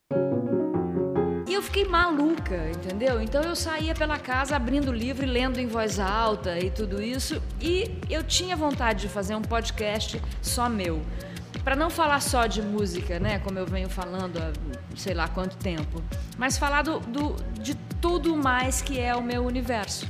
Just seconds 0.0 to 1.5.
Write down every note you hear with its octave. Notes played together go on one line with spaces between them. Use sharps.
C#3 F#3 C#4
A#2 B3
C#4
F#3
D#4
F2 F#4
C#3 F#3
F2 G#4